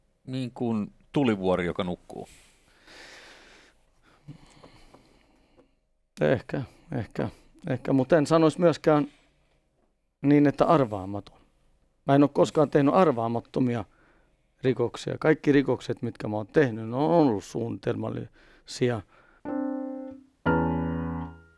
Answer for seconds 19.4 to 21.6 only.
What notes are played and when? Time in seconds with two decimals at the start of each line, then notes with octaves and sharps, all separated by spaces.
19.45 C4 D4
20.46 E2 C#4 B4 A5 A#5 F6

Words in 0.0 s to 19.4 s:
niin kuin tulivuori, joka nukkuu? Ehkä, ehkä, ehkä, mutta en sanoisi myöskään niin, että arvaamaton. Mä en ole koskaan tehnyt arvaamattomia rikoksia. Kaikki rikokset, mitkä mä oon tehnyt, ne on ollut suunnitelmallisia.